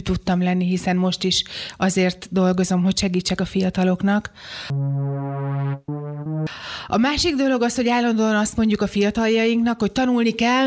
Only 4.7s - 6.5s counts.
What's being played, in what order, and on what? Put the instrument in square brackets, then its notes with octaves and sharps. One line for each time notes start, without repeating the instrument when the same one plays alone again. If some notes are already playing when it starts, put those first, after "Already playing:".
Already playing: [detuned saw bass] C#3
D3
D#3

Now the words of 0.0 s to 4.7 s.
tudtam lenni, hiszen most is azért dolgozom, hogy segítsek a fiataloknak.